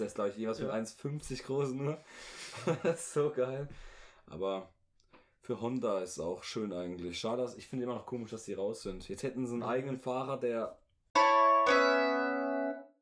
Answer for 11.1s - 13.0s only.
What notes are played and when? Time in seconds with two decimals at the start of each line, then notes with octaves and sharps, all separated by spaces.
11.15 E4 C#5 A5
11.66 B3 C#4 E5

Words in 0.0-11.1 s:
Der ist, glaube ich, jeweils Ja. mit 1,50 groß nur. das ist so geil. Aber für Honda ist es auch schön eigentlich. Schade, dass- ich finde immer noch komisch, dass die raus sind. Jetzt hätten sie einen eigenen Fahrer, der